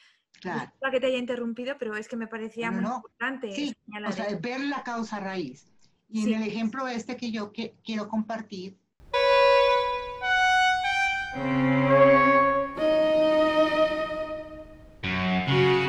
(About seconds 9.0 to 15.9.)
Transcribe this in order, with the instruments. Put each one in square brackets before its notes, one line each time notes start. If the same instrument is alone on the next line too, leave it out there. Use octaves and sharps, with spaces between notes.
[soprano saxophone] B4 [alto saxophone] C#5
[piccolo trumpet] F#5
G5
[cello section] C#3 C4 C#4
[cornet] C#5
[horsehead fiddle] D#4 D#5
[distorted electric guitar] F#2
[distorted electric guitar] C#3 [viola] F#4